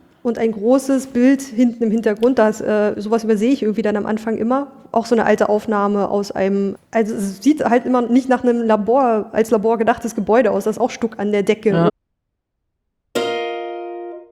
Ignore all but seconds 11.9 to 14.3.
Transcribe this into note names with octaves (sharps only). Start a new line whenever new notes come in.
F4 A#4 D#5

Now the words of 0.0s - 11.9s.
Und ein großes Bild hinten im Hintergrund, das, äh, sowas übersehe ich irgendwie dann am Anfang immer. Auch so eine alte Aufnahme aus einem, also es sieht halt immer nicht nach einem Labor, als Labor gedachtes Gebäude aus, das ist auch Stuck an der Decke Ja.